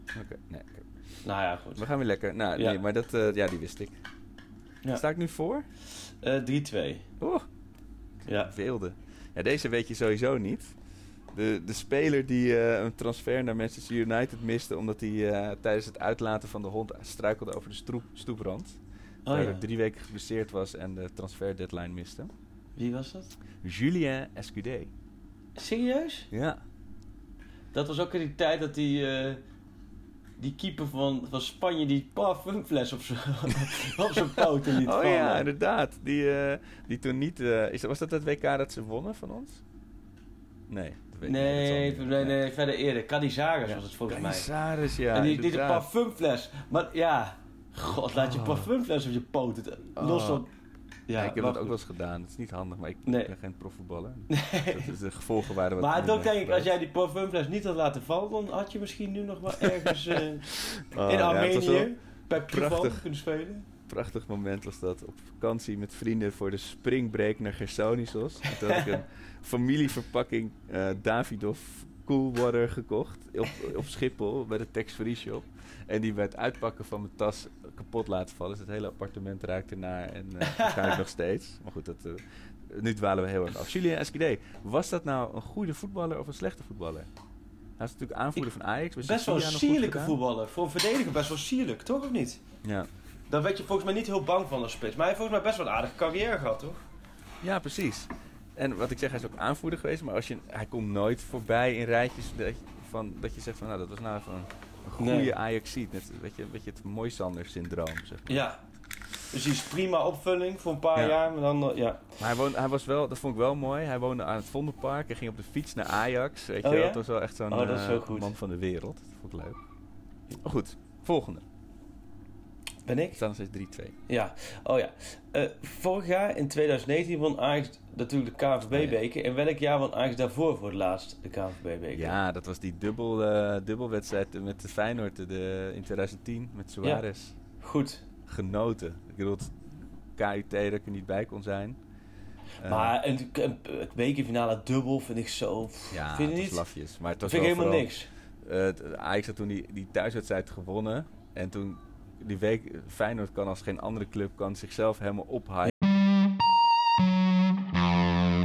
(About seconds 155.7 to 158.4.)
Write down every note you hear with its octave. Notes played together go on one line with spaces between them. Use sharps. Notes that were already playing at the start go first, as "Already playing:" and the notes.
G3
A#5
F#3
F2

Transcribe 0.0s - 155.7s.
Oké, nee. Nou ja, goed. We gaan weer lekker. Nou, Ja. nee, maar dat, ja, die wist ik. Ja. Sta ik nu voor? Eh 3-2. Oeh, Ja. wilde. Ja, deze weet je sowieso niet. De, de speler die eh, een transfer naar Manchester United miste... omdat hij eh, tijdens het uitlaten van de hond struikelde over de stroep, stoeprand. Oh ja. drie weken geblesseerd was en de transfer deadline miste. Wie was dat? Julien Escudé. Serieus? Ja. Dat was ook in die tijd dat die, eh, die keeper van, van Spanje die parfumfles op zijn poten liet Oh vallen. ja, inderdaad. Die, die toen niet... is, was dat het WK dat ze wonnen van ons? Nee. dat weet ik niet. Nee, nee, nee, verder eerder. Canizares was het volgens mij. Canizares, ja. en die, de inderdaad. parfumfles. Maar ja, god, laat je Oh. parfumfles op je poten. Los Oh. van... Ja, ik heb dat ook wel eens gedaan. Het is niet handig, maar ik Nee. ben geen profvoetballer. Dat is de gevolgen waren wat Maar toch denk ik, als jij die parfumfles niet had laten vallen, dan had je misschien nu nog wel ergens eh, Oh, in ja, Armenië wel bij kunnen spelen. Prachtig moment was dat. Op vakantie met vrienden voor de springbreak naar Gersonisos. En toen had ik een familieverpakking eh Davidoff Coolwater gekocht. Op, op Schiphol bij de Tex Free Shop. En die bij het uitpakken van mijn tas kapot laten vallen. Dus het hele appartement raakte naar. En eh waarschijnlijk nog steeds. Maar goed, dat, eh, nu dwalen we heel erg af. Julien Esquidé, was dat nou een goede voetballer of een slechte voetballer? Hij is natuurlijk aanvoerder van Ajax. Best wel sierlijke voetballer. Voor een verdediger best wel sierlijk, toch of niet? Ja. Daar werd je volgens mij niet heel bang van als spits. Maar hij heeft volgens mij best wel een aardige carrière gehad, toch? Ja, precies. En wat ik zeg, hij is ook aanvoerder geweest, maar als je, hij komt nooit voorbij in rijtjes dat je, van, dat je zegt van, nou, dat was nou even een, een goede Nee. Ajax-ziet. Net, weet je, weet je, het Moisander-syndroom, zeg maar. Ja. Dus is prima opvulling voor een paar Ja. jaar. Maar dan, eh, ja. Maar hij, woonde, hij was wel, dat vond ik wel mooi, hij woonde aan het Vondelpark. Hij ging op de fiets naar Ajax, weet je Oh ja? Dat was wel echt zo'n Oh, eh, man van de wereld. Dat vond ik leuk. Maar goed, volgende. Ben ik? Nog steeds 3-2. Ja. Oh ja. Eh, vorig jaar, in 2019, won Ajax natuurlijk de KNVB-beker. In welk jaar won Ajax daarvoor voor het laatst de KNVB-beker? Ja, dat was die dubbel, eh, dubbelwedstrijd met de Feyenoord de, in 2010 met Suarez. Goed. Genoten. Ik bedoel, het KUT dat ik er niet bij kon zijn. Eh, Maar een, een, het bekerfinale dubbel vind ik zo... ja, vind je het niet? lafjes. Maar het was vind ik helemaal vooral- niks. Het- Ajax had toen die, die thuiswedstrijd gewonnen. En toen die week, Feyenoord kan als geen andere club kan zichzelf helemaal ophypen.